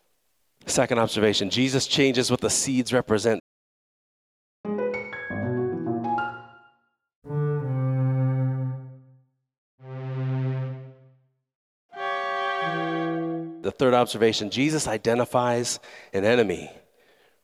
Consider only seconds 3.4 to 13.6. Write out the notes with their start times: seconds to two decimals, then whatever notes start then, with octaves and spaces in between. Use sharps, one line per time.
4.65 G#3
4.78 B4
4.94 C#7
5.13 G#6
5.30 G#1
5.43 B2
5.57 F#4
5.72 E3
5.86 A#2
6.04 G#5
6.18 F6
7.26 D3
7.65 C3
9.78 C3
11.96 G4 C#5 F5
12.64 E3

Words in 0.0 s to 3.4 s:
Second observation Jesus changes what the seeds represent.